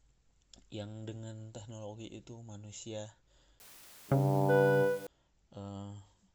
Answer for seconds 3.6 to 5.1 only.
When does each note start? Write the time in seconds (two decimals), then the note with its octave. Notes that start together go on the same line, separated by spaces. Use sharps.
4.11 G2 C#3
4.49 B4